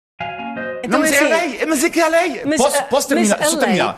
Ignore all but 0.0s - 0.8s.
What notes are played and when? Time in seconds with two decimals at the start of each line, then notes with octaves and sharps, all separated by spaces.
0.20 F#3 F5 G#5
0.38 A#3 C#4 F5 G#5
0.56 F#3 C5 D#5